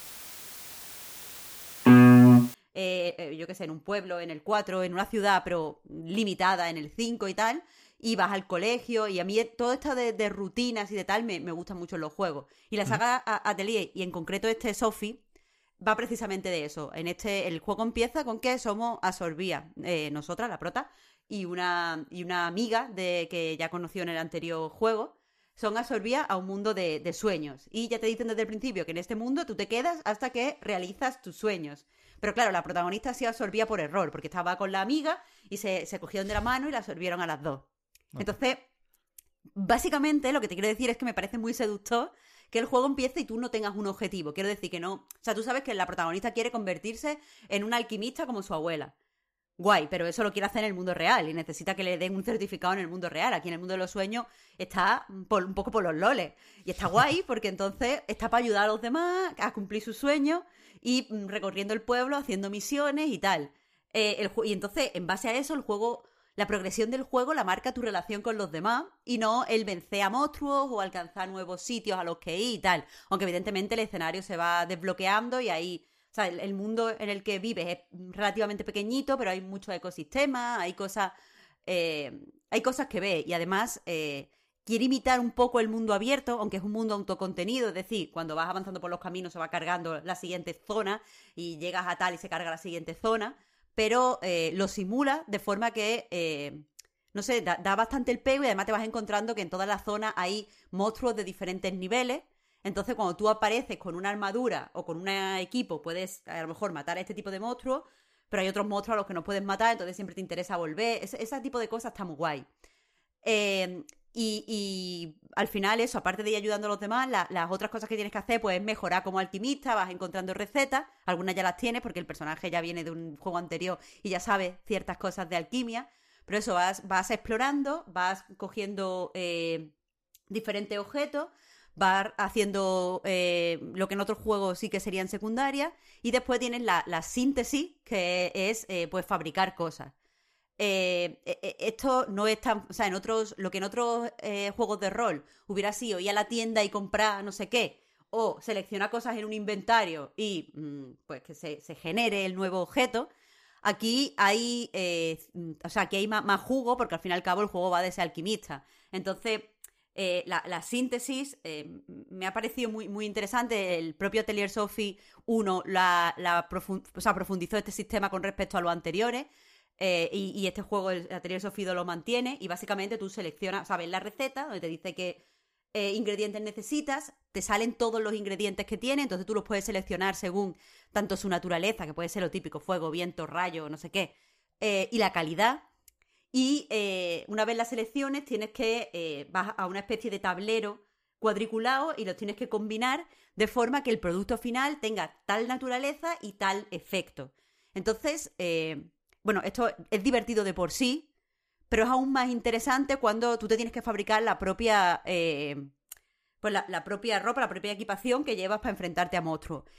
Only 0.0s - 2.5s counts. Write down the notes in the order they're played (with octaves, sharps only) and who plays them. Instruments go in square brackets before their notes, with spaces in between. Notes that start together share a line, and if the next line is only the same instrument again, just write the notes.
[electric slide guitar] B2